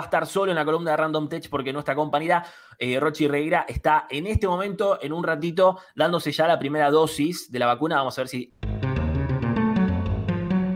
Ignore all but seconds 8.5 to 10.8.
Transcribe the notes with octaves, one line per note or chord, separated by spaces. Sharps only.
G#1
C3
D#2
C#3
C3
A#2
A3
F#3
F2
G#1
F3
F#3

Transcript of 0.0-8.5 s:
a estar solo en la columna de Random Tech porque nuestra compañera eh, Rochi Reira está en este momento, en un ratito, dándose ya la primera dosis de la vacuna. Vamos a ver si